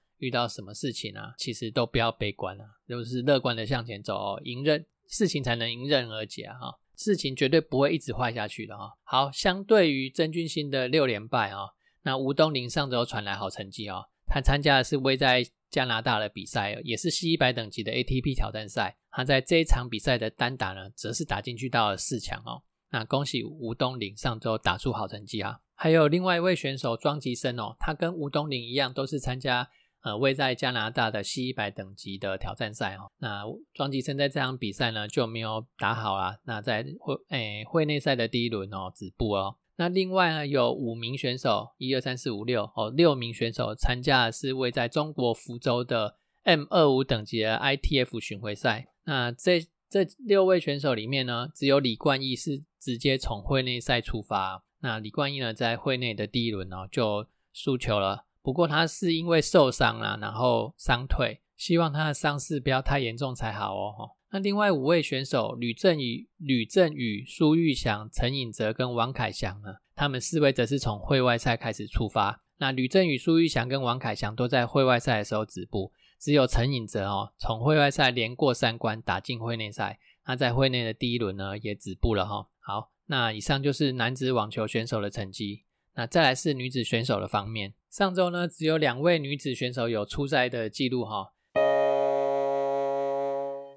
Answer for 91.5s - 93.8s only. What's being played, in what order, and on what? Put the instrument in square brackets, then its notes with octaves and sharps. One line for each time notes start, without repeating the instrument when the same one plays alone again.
[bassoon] C#3 [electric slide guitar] D#5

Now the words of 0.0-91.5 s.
遇到什么事情啊，其实都不要悲观啊，就是乐观的向前走哦，迎刃事情才能迎刃而解哈。事情绝对不会一直坏下去的哈。好，相对于曾俊欣的六连败哦，那吴东林上周传来好成绩哦，他参加的是位在加拿大的比赛，也是 C 一百等级的 ATP 挑战赛。他在这一场比赛的单打呢，则是打进去到了四强哦。那恭喜吴东林上周打出好成绩啊！还有另外一位选手庄吉生哦，他跟吴东林一样，都是参加 呃位在加拿大的 C 一百等级的挑战赛哦。那庄吉生在这场比赛呢就没有打好啊，那在会诶会内赛的第一轮哦止步哦。那另外呢有五名选手，一二三四五六哦，六名选手参加的是位在中国福州的 M 二五等级的 ITF 巡回赛。那这这六位选手里面呢，只有李冠毅是直接从会内赛出发。那李冠毅呢，在会内的第一轮哦就输球了。不过他是因为受伤了，然后伤退，希望他的伤势不要太严重才好哦。那另外五位选手吕振宇、吕振宇、苏玉祥、陈颖哲跟王凯翔呢，他们四位则是从会外赛开始出发。那吕振宇、苏玉祥跟王凯翔都在会外赛的时候止步。只有陈颖哲哦，从会外赛连过三关，打进会内赛。那在会内的第一轮呢，也止步了哈。好，那以上就是男子网球选手的成绩。那再来是女子选手的方面，上周呢，只有两位女子选手有出赛的记录哈。